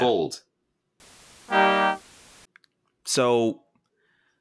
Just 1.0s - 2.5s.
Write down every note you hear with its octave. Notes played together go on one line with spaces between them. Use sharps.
G3 A#3 D#4 G4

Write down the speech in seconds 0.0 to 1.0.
cold.